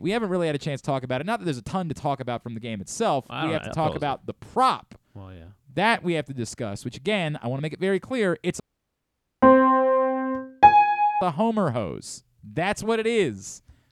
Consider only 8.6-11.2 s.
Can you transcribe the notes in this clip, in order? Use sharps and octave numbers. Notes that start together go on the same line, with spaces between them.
C4
G#5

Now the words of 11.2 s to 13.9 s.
a Homer hose. That's what it is.